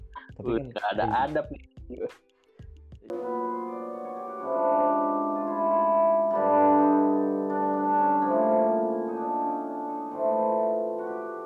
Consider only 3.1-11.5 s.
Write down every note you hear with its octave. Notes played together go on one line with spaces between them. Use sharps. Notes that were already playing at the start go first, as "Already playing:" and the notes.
Already playing: A#2 F#3 B3
B4
C5
D5
C#5
C#5
G4
F#4
G#2 F3 G#3 C#4 E4
D4
G4
G4
F4
E4
F4
E4
G2 D3 G3
D#4
D4
D4
C#4
A2 F3 A#3
D#4
D4
C#4
D4
D#4
A2 E3 A3 C4
F4
F#4
G4